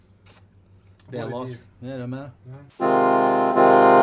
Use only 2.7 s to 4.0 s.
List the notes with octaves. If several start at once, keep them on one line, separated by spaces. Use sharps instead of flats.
C3 D#3 G#3 C4 F4
C3 D#3 G#3 C4 F4